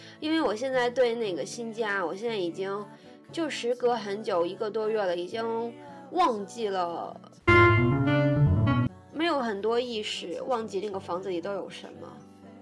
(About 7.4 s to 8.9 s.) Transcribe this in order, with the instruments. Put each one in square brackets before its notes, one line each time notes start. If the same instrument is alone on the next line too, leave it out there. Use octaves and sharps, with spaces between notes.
[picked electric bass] G#2 [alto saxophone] F4
[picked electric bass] A2
B2
C#3
[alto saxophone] D4
[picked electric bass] D3
F#2
A2
[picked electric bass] B2 [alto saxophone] C#4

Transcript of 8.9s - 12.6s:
没有很多意识，忘记那个房子里都有什么。